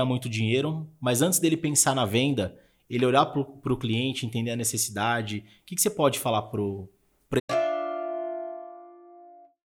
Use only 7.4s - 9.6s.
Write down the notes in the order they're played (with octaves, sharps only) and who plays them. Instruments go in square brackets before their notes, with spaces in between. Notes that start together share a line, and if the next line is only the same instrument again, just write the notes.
[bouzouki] D4 F4 E5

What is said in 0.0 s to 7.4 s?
muito dinheiro, mas antes dele pensar na venda, ele olhar pro, pro cliente, entender a necessidade? O que, que você pode falar para